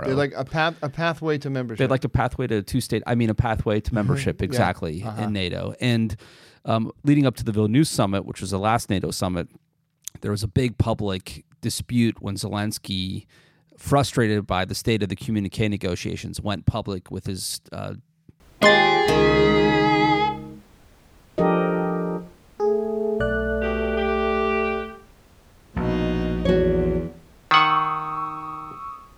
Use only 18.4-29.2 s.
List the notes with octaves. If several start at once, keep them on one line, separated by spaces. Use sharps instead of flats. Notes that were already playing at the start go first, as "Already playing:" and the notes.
D#2 G#3 F4 G4 G#4 C6 A6
C#2 D#3 B6
F3 D4 G4 A4 A#4 D#5
A3 G#4
B1 D5 F#6
B2 G4
G4
A#1 B2 D#4
E2 F#4 C#5
D#3 F#5 C#6 D#6 E6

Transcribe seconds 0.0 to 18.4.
They're like a path a pathway to membership. They'd like a pathway to two state. I mean, a pathway to membership exactly Uh-huh. in NATO. And um, leading up to the Vilnius summit, which was the last NATO summit, there was a big public dispute when Zelensky, frustrated by the state of the communique negotiations, went public with his uh,